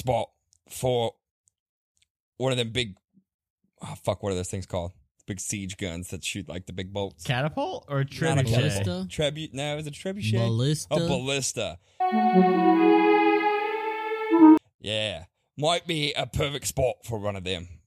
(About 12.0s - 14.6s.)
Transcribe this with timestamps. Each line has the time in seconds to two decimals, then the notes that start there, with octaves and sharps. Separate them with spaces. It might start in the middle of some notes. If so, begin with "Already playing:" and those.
Already playing: F#4
12.12 A3
12.33 F#3
12.54 E4
12.76 G#4
13.63 A4
14.31 E4
14.40 D#4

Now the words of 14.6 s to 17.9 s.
Yeah. Might be a perfect spot for one of them